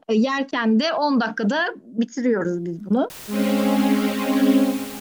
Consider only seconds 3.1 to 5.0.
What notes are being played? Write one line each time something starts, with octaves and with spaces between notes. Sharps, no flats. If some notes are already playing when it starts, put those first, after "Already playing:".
G#3 C4 C#4